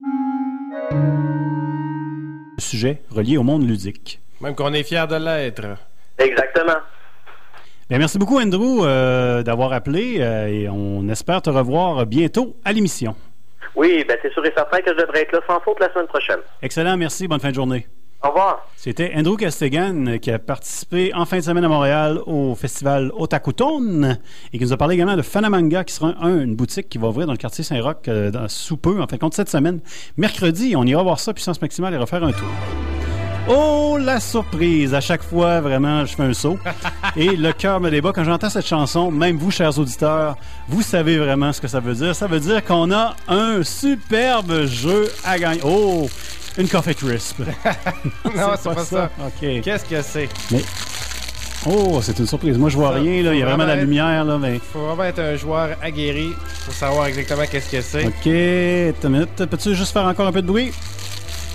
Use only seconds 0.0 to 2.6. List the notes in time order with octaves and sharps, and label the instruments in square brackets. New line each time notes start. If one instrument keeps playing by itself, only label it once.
[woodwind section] C4 C#4
B4 C#5 D#5
[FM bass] D3 [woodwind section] D4 D#4